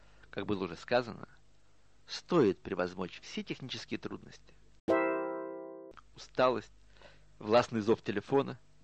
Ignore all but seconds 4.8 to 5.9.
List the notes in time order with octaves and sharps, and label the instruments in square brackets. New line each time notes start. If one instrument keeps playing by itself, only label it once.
[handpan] E4 G4 A#4 C5 E5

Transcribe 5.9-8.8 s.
усталость, властный зов телефона,